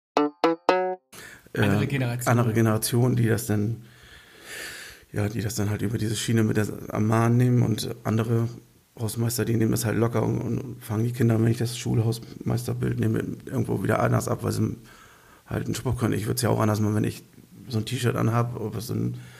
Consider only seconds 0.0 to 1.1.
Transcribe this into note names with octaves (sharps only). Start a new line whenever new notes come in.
D3
E3
F#3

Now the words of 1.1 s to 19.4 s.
äh, andere Generation. Andere Generation, die das dann, ja, die das dann halt über diese Schiene mit der Amman nehmen und andere Hausmeister, die nehmen das halt locker und, und fangen die Kinder, wenn ich das Schulhausmeisterbild nehme, irgendwo wieder anders ab, weil sie halt einen Spruch können. Ich würde es ja auch anders machen, wenn ich so ein T-Shirt anhabe, ob es ein